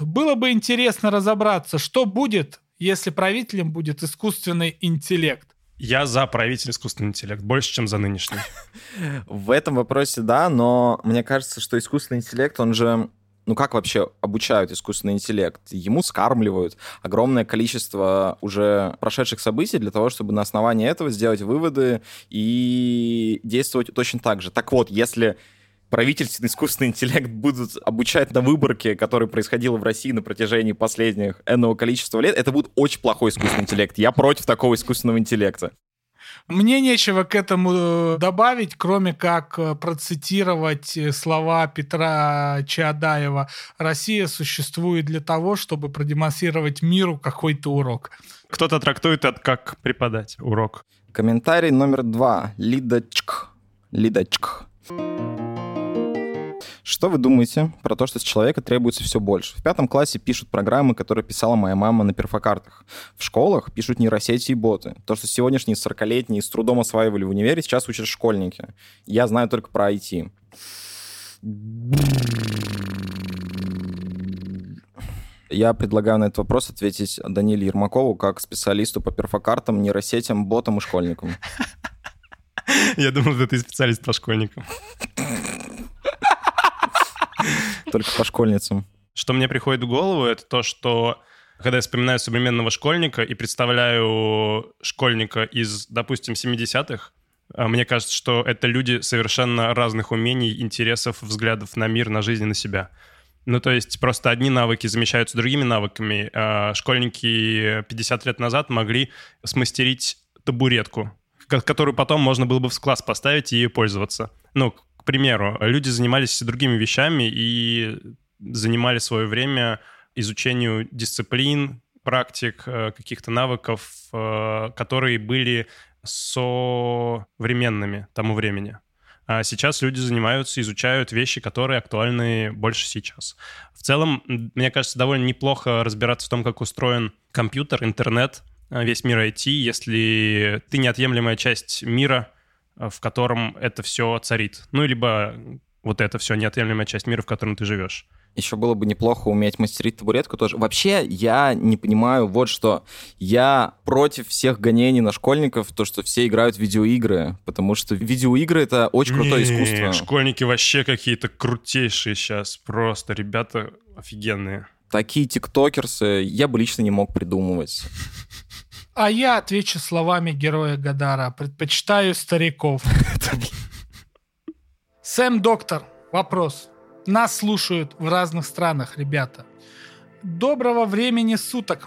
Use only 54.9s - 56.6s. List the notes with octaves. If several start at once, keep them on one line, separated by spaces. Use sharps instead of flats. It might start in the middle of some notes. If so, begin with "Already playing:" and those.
Already playing: F3
D#4
A#2
A#2
F3
D#4
A#3
G4
D#3